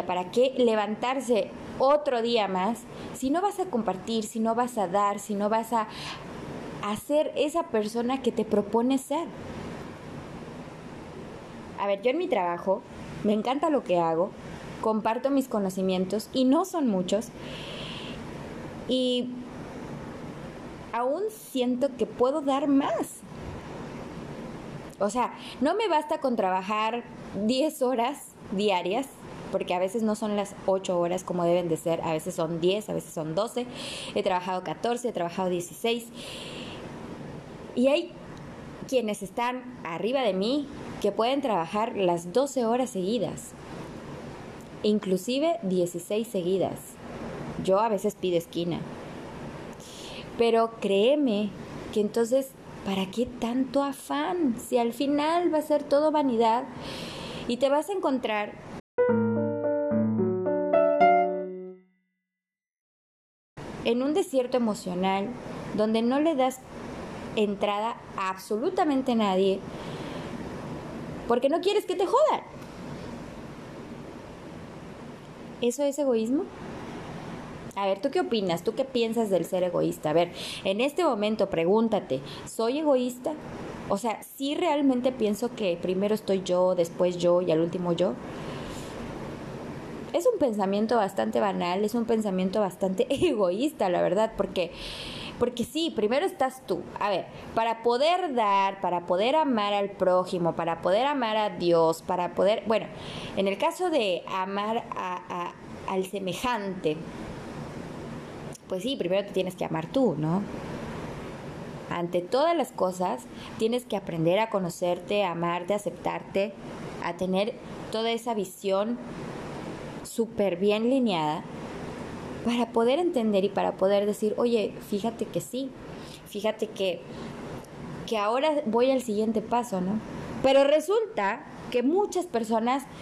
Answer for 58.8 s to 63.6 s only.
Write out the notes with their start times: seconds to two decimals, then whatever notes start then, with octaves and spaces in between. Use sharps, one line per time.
58.98 B4
59.09 A2 A#4
59.36 D4
59.64 D4
59.91 A2
60.18 F#3
60.46 D4
60.73 D4 E5
61.00 F#3 F5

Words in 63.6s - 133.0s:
en un desierto emocional donde no le das entrada a absolutamente nadie porque no quieres que te jodan. ¿Eso es egoísmo? A ver, ¿tú qué opinas? ¿Tú qué piensas del ser egoísta? A ver, en este momento pregúntate, ¿soy egoísta? O sea, ¿sí realmente pienso que primero estoy yo, después yo y al último yo? Es un pensamiento bastante banal, es un pensamiento bastante egoísta, la verdad, porque porque sí, primero estás tú. A ver, para poder dar, para poder amar al prójimo, para poder amar a Dios, para poder, bueno, en el caso de amar a, al semejante, pues sí, primero te tienes que amar tú, ¿no? Ante todas las cosas, tienes que aprender a conocerte, a amarte, a aceptarte, a tener toda esa visión súper bien lineada para poder entender y para poder decir, oye, fíjate que sí, fíjate que, que ahora voy al siguiente paso, ¿no? Pero resulta que muchas personas